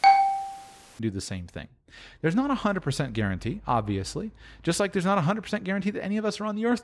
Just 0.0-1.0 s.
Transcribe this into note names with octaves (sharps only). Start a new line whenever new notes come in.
G5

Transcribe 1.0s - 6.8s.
do the same thing. There's not a 100% guarantee, obviously, just like there's not a 100% guarantee that any of us are on the earth